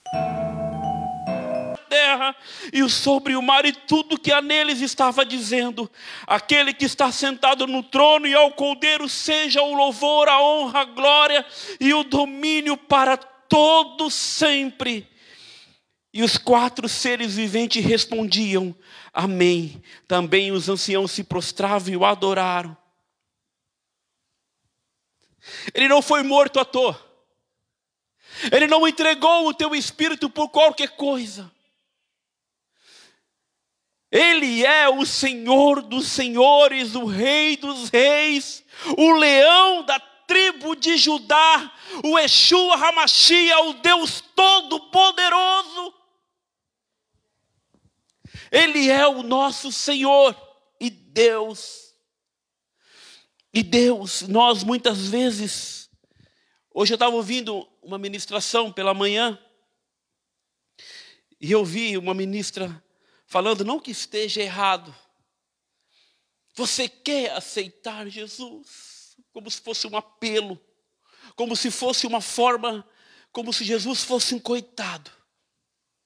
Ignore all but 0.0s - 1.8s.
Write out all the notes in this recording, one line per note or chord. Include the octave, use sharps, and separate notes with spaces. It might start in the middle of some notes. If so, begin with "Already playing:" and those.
F#5
E2 D#3 A3 E5
G5
F#5
F#3 B3 D#4 A4 C5 E5
D#5
E5
D#5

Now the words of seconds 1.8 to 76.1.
terra e sobre o mar e tudo que há neles estava dizendo: aquele que está sentado no trono e ao Cordeiro seja o louvor, a honra, a glória e o domínio para todos sempre. E os quatro seres viventes respondiam: Amém. Também os anciãos se prostravam e o adoraram. Ele não foi morto à toa. Ele não entregou o teu espírito por qualquer coisa. Ele é o Senhor dos senhores, o Rei dos reis, o leão da tribo de Judá, o Yeshua Hamashia, o Deus Todo-Poderoso. Ele é o nosso Senhor e Deus. E Deus, nós muitas vezes, hoje eu estava ouvindo uma ministração pela manhã, e eu vi uma ministra falando, não que esteja errado, você quer aceitar Jesus? Como se fosse um apelo, como se fosse uma forma, como se Jesus fosse um coitado.